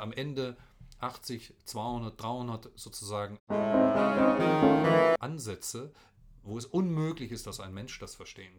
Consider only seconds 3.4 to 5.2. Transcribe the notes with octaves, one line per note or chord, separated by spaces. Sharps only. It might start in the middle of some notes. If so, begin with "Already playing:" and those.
A2 G#3
C4 D#4
C#3 G#3
C4 D#4
D#3 F3
A3 C#4 F4
E3 F3